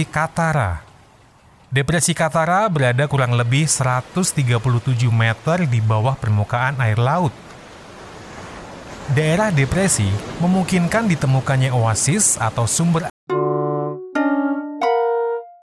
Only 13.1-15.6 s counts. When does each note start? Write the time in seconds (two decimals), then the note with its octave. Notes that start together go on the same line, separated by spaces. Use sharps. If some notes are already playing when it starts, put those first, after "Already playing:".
13.30 D3 F4 F#4
14.15 C#4 D4 D#5 F6
14.81 A#4 F5 F#5 B5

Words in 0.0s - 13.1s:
Katara. Depresi Katara berada kurang lebih 137 meter di bawah permukaan air laut Daerah depresi memungkinkan ditemukannya oasis atau sumber